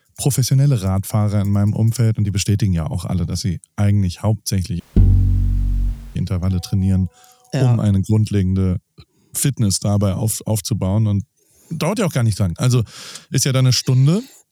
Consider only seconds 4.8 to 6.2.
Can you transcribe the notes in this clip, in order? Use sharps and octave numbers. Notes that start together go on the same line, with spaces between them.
F#1